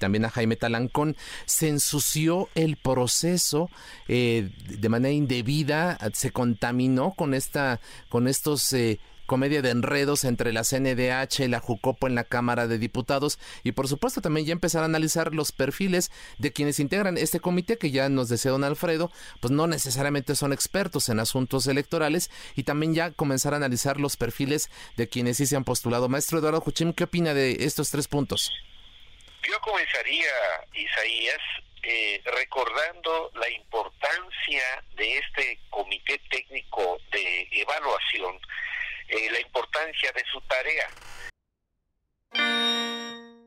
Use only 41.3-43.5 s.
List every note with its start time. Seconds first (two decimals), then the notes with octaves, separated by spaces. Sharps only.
42.35 A#3 D4 G5 A#6